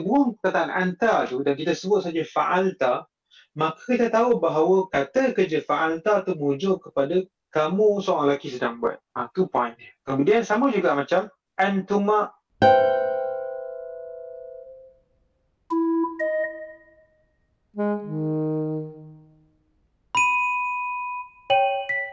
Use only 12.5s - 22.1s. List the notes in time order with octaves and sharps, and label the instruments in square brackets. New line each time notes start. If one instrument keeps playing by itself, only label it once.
[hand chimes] B4 C5 E5 [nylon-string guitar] G5
[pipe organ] E4
D#5
[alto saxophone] G#3
D#3
[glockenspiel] B5 D#7
[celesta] C#5 G5 D#7 F#7
B6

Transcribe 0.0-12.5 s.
buang perkataan anta tu dan kita sebut saja fa'alta, maka kita tahu bahawa kata kerja fa'alta tu merujuk kepada kamu seorang lelaki sedang buat. Ha, tu point dia. Kemudian sama juga macam antuma